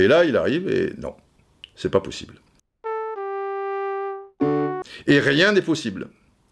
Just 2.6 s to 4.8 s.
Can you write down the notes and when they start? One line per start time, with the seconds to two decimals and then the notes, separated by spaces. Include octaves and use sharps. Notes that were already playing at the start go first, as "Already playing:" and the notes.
2.85 A4
3.16 G4
4.41 D3 F#4